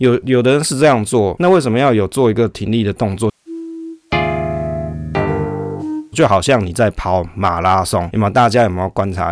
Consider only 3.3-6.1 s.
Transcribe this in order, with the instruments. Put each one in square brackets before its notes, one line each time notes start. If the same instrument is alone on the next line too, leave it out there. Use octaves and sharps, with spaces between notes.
[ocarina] E4
[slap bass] D#2 G#2 C#3 [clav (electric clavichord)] F4 G#4 D5 [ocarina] E5
[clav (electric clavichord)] G1 G2 G4 [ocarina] D#5
[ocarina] A#4
D#4